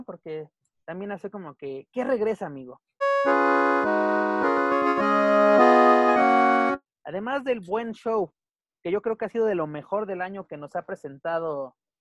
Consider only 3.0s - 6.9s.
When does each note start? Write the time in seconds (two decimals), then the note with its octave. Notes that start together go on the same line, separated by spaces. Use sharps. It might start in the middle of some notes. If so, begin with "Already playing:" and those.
Already playing: C#5
3.26 C#4 F4 G#4 B4
3.83 G#3 D#4 F#4
4.42 C#4 F4 G#4 A#4
4.56 B4
4.71 C#5
4.85 C#5
4.99 G#3 C#4 G#4 D#5
5.57 B3 F4 G#4
6.08 G#5
6.16 A#3 C#4 F#4 F#5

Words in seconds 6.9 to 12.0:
Además del buen show, que yo creo que ha sido de lo mejor del año que nos ha presentado